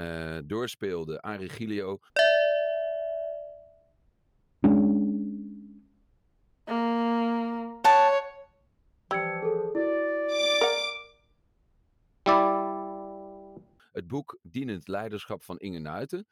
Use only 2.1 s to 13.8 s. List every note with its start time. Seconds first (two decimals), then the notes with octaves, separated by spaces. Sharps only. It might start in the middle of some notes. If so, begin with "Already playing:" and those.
2.16 D5 E5
4.64 G#3 C#4 D4
6.68 A#3
7.84 C#5 F#5 A5
9.11 E3 F3 G3 E6 G#6 C#7
9.43 G#4 A4
9.75 E4 F#4 D5
10.32 D6
10.61 A#4 F#5
12.26 G3 E4 D5